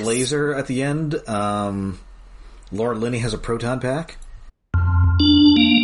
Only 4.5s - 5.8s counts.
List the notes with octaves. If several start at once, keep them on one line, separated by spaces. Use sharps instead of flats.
F2
D4
A#3